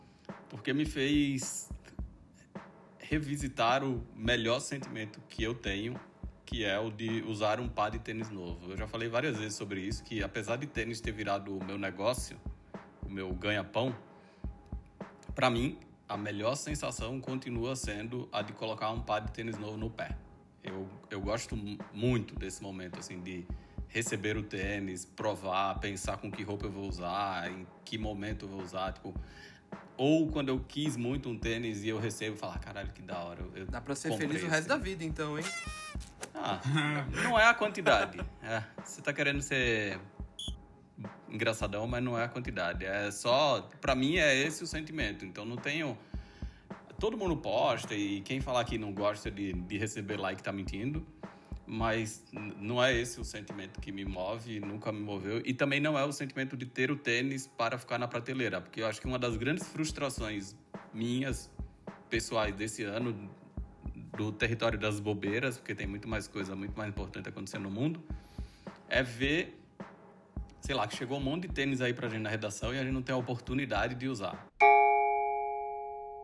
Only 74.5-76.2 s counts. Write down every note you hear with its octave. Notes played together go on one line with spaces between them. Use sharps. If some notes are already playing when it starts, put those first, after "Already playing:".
G#4 F5 G#5 C#7 D7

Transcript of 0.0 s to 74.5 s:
porque me fez revisitar o melhor sentimento que eu tenho, que é o de usar um par de tênis novo. Eu já falei várias vezes sobre isso, que apesar de tênis ter virado o meu negócio, o meu ganha-pão, para mim a melhor sensação continua sendo a de colocar um par de tênis novo no pé. Eu, eu gosto mu- muito desse momento, assim, de receber o tênis, provar, pensar com que roupa eu vou usar, em que momento eu vou usar, tipo... Ou quando eu quis muito um tênis e eu recebo, falar, caralho, que da hora. eu- Dá pra ser feliz o resto da vida, então, hein? ah, não é a quantidade. É, você tá querendo ser engraçadão, mas não é a quantidade. É só, Pra mim é esse o sentimento. Então não tenho todo mundo posta e quem falar que não gosta de, de receber like tá mentindo. Mas não é esse o sentimento que me move, nunca me moveu. E também não é o sentimento de ter o tênis para ficar na prateleira. Porque eu acho que uma das grandes frustrações minhas, pessoais desse ano, do território das bobeiras, porque tem muito mais coisa, muito mais importante acontecendo no mundo, é ver, sei lá, que chegou um monte de tênis aí pra gente na redação e a gente não tem a oportunidade de usar.